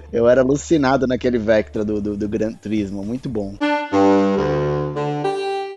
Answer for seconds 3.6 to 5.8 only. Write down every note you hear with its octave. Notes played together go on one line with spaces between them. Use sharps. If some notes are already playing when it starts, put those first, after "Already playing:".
D4
G2
D2
D3
G4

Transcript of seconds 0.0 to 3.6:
Eu era alucinado naquele Vectra do, do, do Gran Turismo, muito bom.